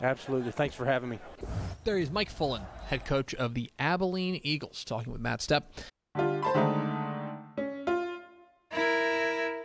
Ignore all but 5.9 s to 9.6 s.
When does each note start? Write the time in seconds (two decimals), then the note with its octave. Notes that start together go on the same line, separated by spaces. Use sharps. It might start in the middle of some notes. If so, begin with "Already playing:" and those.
6.15 D3 G3 F4
6.42 C5 A5 B5
6.54 D3 D#3 G#3 A3 D#4
7.58 C#4
7.87 F4
8.72 E4 A#4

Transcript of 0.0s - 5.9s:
Absolutely. Thanks for having me. There is Mike Fullen, head coach of the Abilene Eagles, talking with Matt Stepp